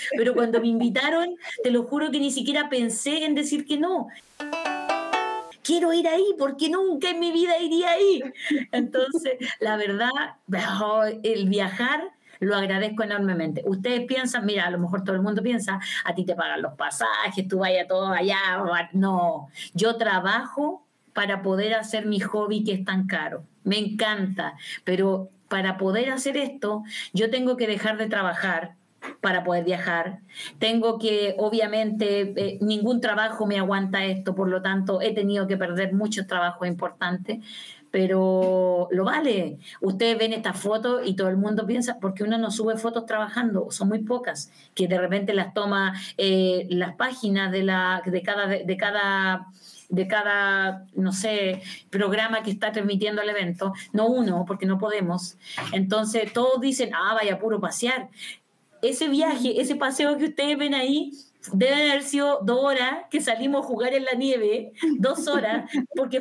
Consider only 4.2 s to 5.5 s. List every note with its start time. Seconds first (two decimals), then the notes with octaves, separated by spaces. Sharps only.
4.40 D4
4.53 E4
4.65 G3 D4 F#4
4.89 C#3 E4 G4
5.13 E3 F#4 A4